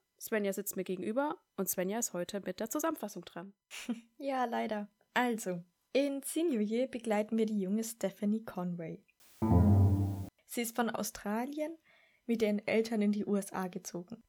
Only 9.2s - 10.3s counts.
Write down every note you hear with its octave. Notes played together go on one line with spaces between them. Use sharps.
A2
F2
G#3
G2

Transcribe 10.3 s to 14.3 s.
Sie ist von Australien mit ihren Eltern in die USA gezogen.